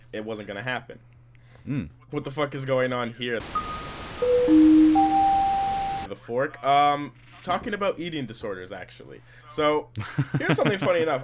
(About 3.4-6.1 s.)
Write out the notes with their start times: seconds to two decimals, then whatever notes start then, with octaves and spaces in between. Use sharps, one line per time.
3.55 D#6
4.22 B4
4.48 D#4
4.95 G5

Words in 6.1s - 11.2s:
The fork? Um, talking about eating disorders actually. So here's something funny enough.